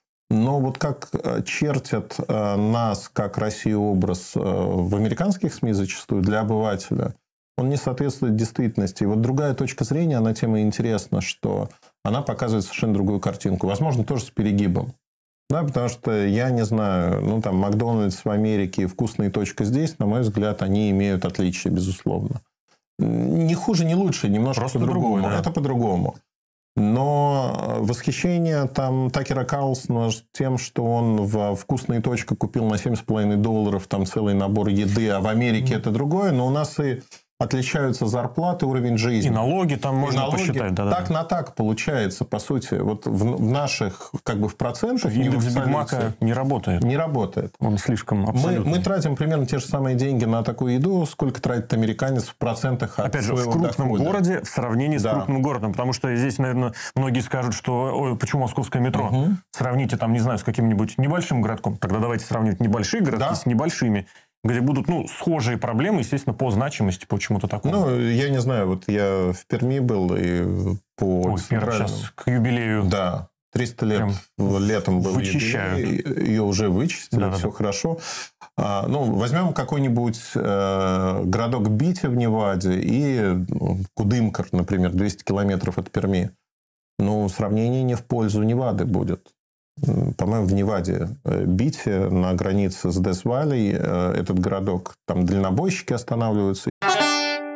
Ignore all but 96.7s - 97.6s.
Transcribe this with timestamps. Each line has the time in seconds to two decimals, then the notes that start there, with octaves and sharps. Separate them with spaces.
96.82 G3
96.88 F#4
96.94 G#3
97.00 D4